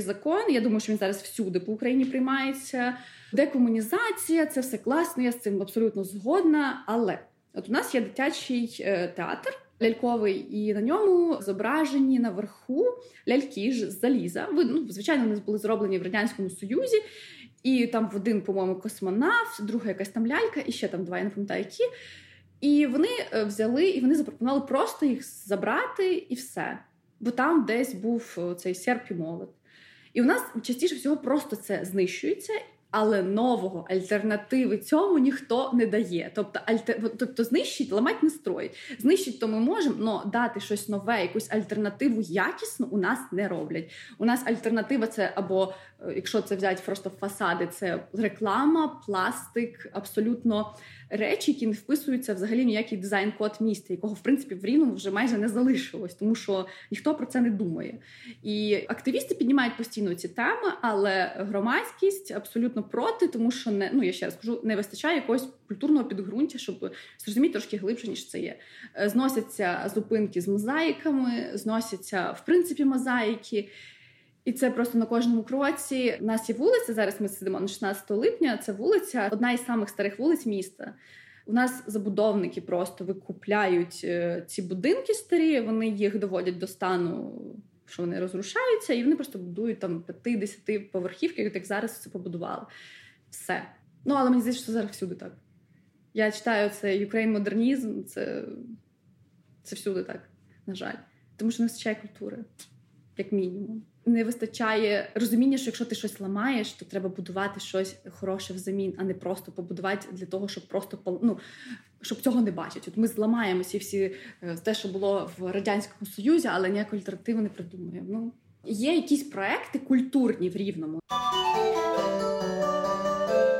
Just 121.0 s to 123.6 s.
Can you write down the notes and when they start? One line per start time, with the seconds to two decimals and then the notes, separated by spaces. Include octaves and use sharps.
121.10 B3 D6
121.22 D6
121.32 F#4 B5
121.43 A5
121.54 A3 G5
121.71 F#5
121.75 E4 E5
121.92 C5
121.97 G3 D5
122.19 A4
122.41 F#3
122.62 D4
122.84 G3
123.05 D4
123.27 A3 C5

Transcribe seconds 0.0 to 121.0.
закон. Я думаю, що він зараз всюди по Україні приймається. Декомунізація, це все класно. Я з цим абсолютно згодна. Але от у нас є дитячий театр ляльковий, і на ньому зображені наверху ляльки ж з заліза. Ну, звичайно, вони були зроблені в радянському союзі, і там в один, по-моєму, космонавт, друга якась там лялька, і ще там два я не пам'ятаю які. І вони е, взяли і вони запропонували просто їх забрати і все. Бо там десь був цей серп і молот. І у нас частіше всього просто це знищується, але нового альтернативи цьому ніхто не дає. Тобто, альтер... тобто знищить, ламать не строїть. Знищить то ми можемо, але дати щось нове, якусь альтернативу якісну у нас не роблять. У нас альтернатива це або е, якщо це взяти просто фасади, це реклама, пластик, абсолютно речі, які не вписуються взагалі ніякий дизайн-код міста, якого в принципі в Рівному вже майже не залишилось, тому що ніхто про це не думає. І активісти піднімають постійно ці теми, але громадськість абсолютно проти, тому що не ну я ще раз кажу, не вистачає якогось культурного підґрунтя, щоб зрозуміти трошки глибше ніж це є. Е, зносяться зупинки з мозаїками, зносяться в принципі мозаїки. І це просто на кожному кроці. У нас є вулиця. Зараз ми сидимо на 16 липня. Це вулиця, одна із самих старих вулиць міста. У нас забудовники просто викупляють е, ці будинки старі. Вони їх доводять до стану, що вони розрушаються, і вони просто будують там 50 поверхівки, як зараз це побудували. Все. Ну але мені здається, що зараз всюди так. Я читаю це Ukraine модернізм, це, це всюди так, на жаль. Тому що не вистачає культури, як мінімум не вистачає розуміння, що якщо ти щось ламаєш, то треба будувати щось хороше взамін, а не просто побудувати для того, щоб просто ну, щоб цього не бачать. От ми зламаємо всі всі е, те, що було в радянському союзі, але ніякої альтернативи не придумуємо. Ну Є якісь проекти культурні в Рівному,